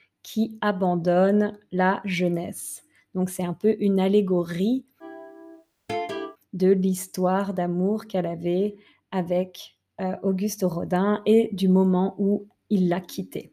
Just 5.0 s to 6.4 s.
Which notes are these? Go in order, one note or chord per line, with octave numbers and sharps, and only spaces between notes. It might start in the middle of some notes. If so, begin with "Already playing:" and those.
Already playing: E4 G4
F4 A4
E4 G4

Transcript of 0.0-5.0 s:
qui abandonne la jeunesse. Donc c'est un peu une allégorie